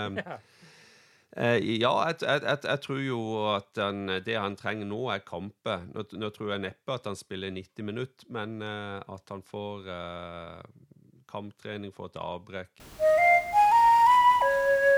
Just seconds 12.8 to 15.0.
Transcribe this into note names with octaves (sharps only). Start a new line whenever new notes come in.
D#5
F5
G#5
A#5
B5
C#5